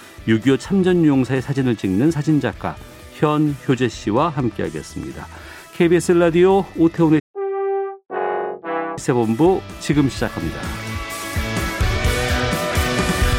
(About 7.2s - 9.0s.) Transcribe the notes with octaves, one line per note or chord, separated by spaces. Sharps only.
G4
C#2 F#2 F3 F#4 G#4
G2 E3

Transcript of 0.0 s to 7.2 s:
6.25 참전용사의 사진을 찍는 사진작가 현효재 씨와 함께하겠습니다. KBS 라디오 오태훈의